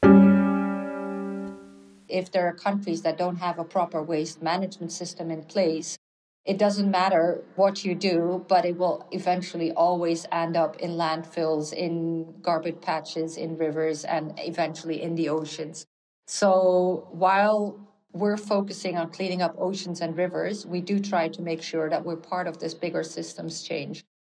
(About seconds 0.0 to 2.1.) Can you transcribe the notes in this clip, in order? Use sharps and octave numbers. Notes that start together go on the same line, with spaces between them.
G3 C#4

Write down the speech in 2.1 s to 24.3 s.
If there are countries that don't have a proper waste management system in place, it doesn't matter what you do, but it will eventually always end up in landfills, in garbage patches, in rivers, and eventually in the oceans. So while we're focusing on cleaning up oceans and rivers, we do try to make sure that we're part of this bigger systems change.